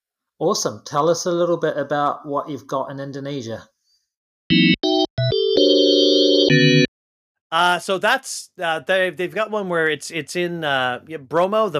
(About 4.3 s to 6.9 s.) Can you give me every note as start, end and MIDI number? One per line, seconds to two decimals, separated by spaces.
4.50 4.74 52
4.50 4.74 54
4.50 4.74 58
4.50 4.74 60
4.50 4.74 63
4.50 4.74 64
4.83 5.05 63
4.83 5.05 66
4.83 5.05 76
4.83 5.05 79
5.18 5.31 47
5.18 5.31 76
5.32 5.56 67
5.32 5.56 69
5.57 6.48 62
5.57 6.48 66
5.57 6.48 67
5.57 6.48 70
5.57 6.48 72
5.57 6.48 73
6.50 6.85 50
6.50 6.85 51
6.50 6.85 59
6.50 6.85 61
6.50 6.85 66
6.50 6.85 71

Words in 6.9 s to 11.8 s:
Uh, so that's uh, they they've got one where it's it's in uh, Bromo, the